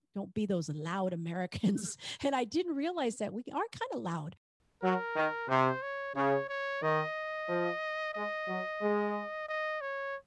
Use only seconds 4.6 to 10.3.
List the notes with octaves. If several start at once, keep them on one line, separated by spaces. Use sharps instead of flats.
F#3 A#4
D#3
C3 C5
C#5
C#3 C#5
C#5
D#3 D#5
F3
G#3 D#5
F#3
G#3
D#5
C#5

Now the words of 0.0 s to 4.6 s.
Don't be those loud Americans. and I didn't realize that we are kind of loud.